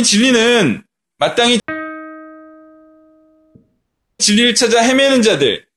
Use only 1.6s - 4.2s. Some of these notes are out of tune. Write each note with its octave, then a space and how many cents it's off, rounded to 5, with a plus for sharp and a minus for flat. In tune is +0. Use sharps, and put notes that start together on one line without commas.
D#4 +15